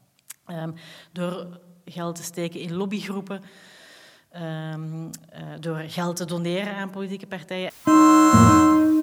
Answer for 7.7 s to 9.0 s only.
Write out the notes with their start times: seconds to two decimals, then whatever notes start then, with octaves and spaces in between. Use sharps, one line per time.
7.87 F#3 D#4 C6 E6
8.33 F2 A2 A#3
8.48 D#4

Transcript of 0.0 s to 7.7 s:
Um, door geld te steken in lobbygroepen, um, door geld te doneren aan politieke partijen.